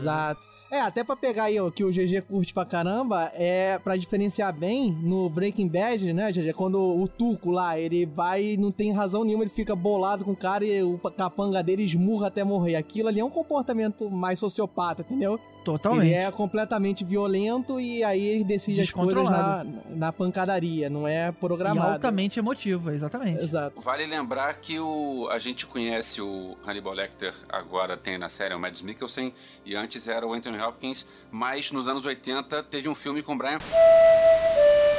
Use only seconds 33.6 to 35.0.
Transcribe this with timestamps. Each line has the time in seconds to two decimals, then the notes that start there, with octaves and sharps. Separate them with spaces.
33.73 E5
34.56 D5